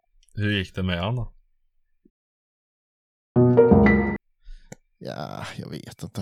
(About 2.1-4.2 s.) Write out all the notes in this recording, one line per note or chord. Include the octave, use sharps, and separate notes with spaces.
B2
A#4
C#2
B6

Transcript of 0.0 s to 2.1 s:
Hur gick det med Anna?